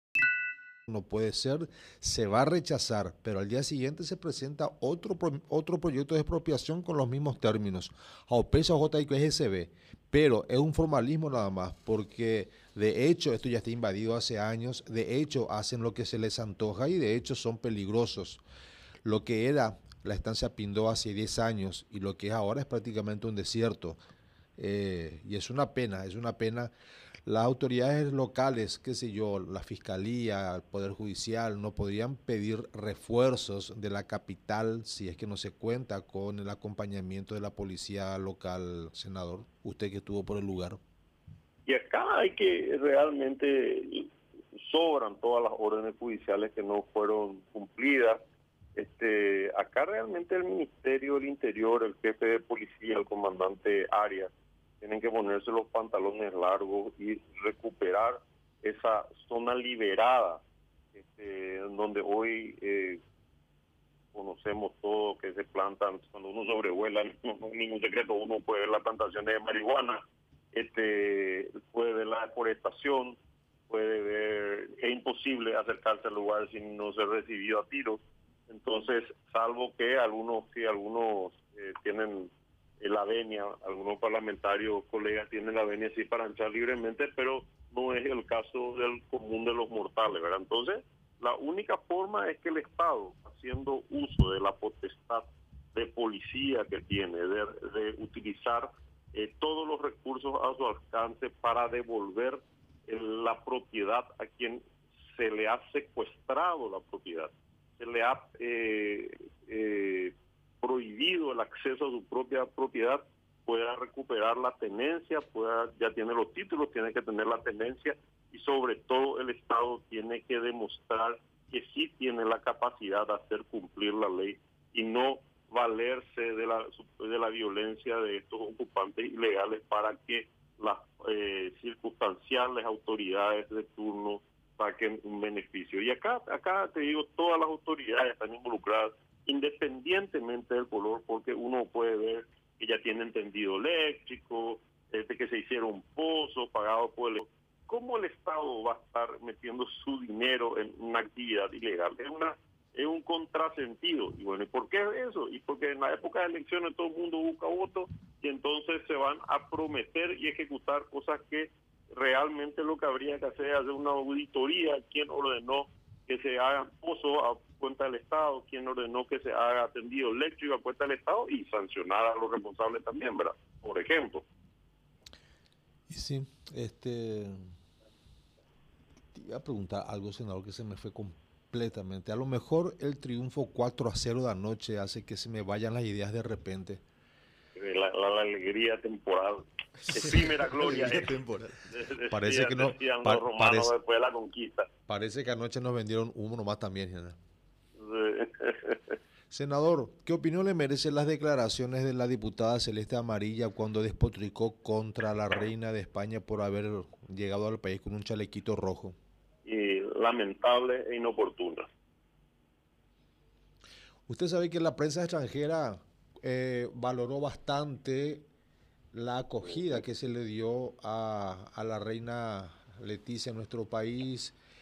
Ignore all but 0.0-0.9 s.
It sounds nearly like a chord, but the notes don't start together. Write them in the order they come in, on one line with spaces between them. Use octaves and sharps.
E7 B6 F#6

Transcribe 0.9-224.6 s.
no puede ser, se va a rechazar, pero al día siguiente se presenta otro, otro proyecto de expropiación con los mismos términos, AOPESA o pero es un formalismo nada más, porque de hecho esto ya está invadido hace años, de hecho hacen lo que se les antoja y de hecho son peligrosos. Lo que era la estancia Pindó hace 10 años y lo que es ahora es prácticamente un desierto. Eh, y es una pena, es una pena. Las autoridades locales, qué sé yo, la Fiscalía, el Poder Judicial, no podrían pedir refuerzos de la capital si es que no se cuenta con el acompañamiento de la policía local, senador, usted que estuvo por el lugar. Y acá hay que realmente sobran todas las órdenes judiciales que no fueron cumplidas este, acá realmente el Ministerio del Interior, el jefe de policía, el comandante Arias, tienen que ponerse los pantalones largos y recuperar esa zona liberada, este, donde hoy eh, conocemos todo que se plantan, cuando uno sobrevuela, no, no ningún secreto, uno puede ver la plantación de marihuana, este, puede ver la deforestación, puede ver, es imposible acercarse al lugar sin no ser recibido a tiros entonces, salvo que algunos, sí, algunos eh, tienen la venia, algunos parlamentarios, colegas tienen la venia así para entrar libremente, pero no es el caso del común de los mortales, ¿verdad? Entonces, la única forma es que el Estado, haciendo uso de la potestad de policía que tiene, de, utilizar eh, todos los recursos a su alcance para devolver la propiedad a quien se le ha secuestrado la propiedad se le ha eh, eh, prohibido el acceso a su propia propiedad, pueda recuperar la tenencia, pueda, ya tiene los títulos, tiene que tener la tenencia y sobre todo el Estado tiene que demostrar que sí tiene la capacidad de hacer cumplir la ley y no valerse de la, de la violencia de estos ocupantes ilegales para que las eh, circunstanciales autoridades de turno saquen un beneficio. Y acá, acá te digo, todas las autoridades están involucradas, independientemente del color, porque uno puede ver que ya tienen tendido eléctrico, este que se hicieron pozos pagados por el... ¿Cómo el Estado va a estar metiendo su dinero en una actividad ilegal? Es una es un contrasentido. Y bueno, ¿y por qué es eso? Y porque en la época de elecciones todo el mundo busca votos y entonces se van a prometer y ejecutar cosas que realmente lo que habría que hacer es hacer una auditoría, quién ordenó que se hagan pozos a cuenta del Estado, quién ordenó que se haga atendido eléctrico a cuenta del Estado y sancionar a los responsables también, ¿verdad? Por ejemplo. Y sí, este... Te iba a preguntar algo, senador, que se me fue completamente. A lo mejor el triunfo 4 a 0 de anoche hace que se me vayan las ideas de repente. La, alegría temporal. Efímera gloria. temporal. parece que no. parece, después de la conquista. Parece que anoche nos vendieron uno nomás también. Senador, ¿qué opinión le merecen las declaraciones de la diputada Celeste Amarilla cuando despotricó contra la reina de España por haber llegado al país con un chalequito rojo? y lamentable e inoportuna. Usted sabe que la prensa extranjera eh, valoró bastante la acogida que se le dio a, la reina Leticia en nuestro país